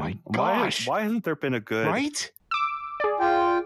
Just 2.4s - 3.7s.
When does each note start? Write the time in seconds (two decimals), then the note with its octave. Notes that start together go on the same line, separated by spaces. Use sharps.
2.51 D6 E6
3.00 G#4 D5
3.20 F4 G5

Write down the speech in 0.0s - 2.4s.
Oh my gosh! Why, why, hasn't there been a good right?